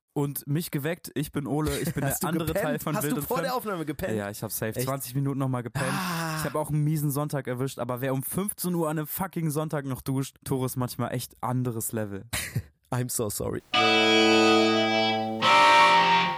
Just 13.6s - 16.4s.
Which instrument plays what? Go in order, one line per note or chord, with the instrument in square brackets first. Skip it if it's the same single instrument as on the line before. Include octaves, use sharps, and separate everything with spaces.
[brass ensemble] A2 [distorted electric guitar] E4 [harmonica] D#5 F#5
[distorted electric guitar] F3 G4 [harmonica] D4 C5 E6 [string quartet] A#5 C#6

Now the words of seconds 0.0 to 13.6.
Und mich geweckt, ich bin Ole, ich bin Hast der andere gepennt? Teil von Hast Wild du vor Fremd. der Aufnahme gepennt? Ja, ich habe safe Echt? 20 Minuten nochmal gepennt. Ah. Ich habe auch einen miesen Sonntag erwischt, aber wer um 15 Uhr an einem fucking Sonntag noch duscht, Tore ist manchmal echt anderes Level. I'm so sorry.